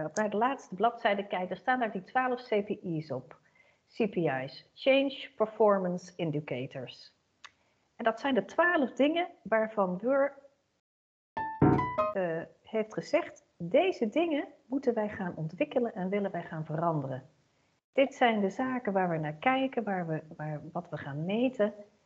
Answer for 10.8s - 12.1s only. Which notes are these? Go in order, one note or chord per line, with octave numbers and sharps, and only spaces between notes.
A5
D2 G#2 C3 E3
B5
D#5 C6 D#6